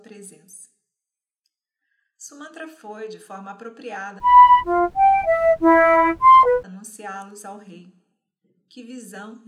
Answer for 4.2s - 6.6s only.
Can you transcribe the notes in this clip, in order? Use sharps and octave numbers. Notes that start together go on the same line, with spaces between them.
B5
F4
G5
E5
E4
C6
B4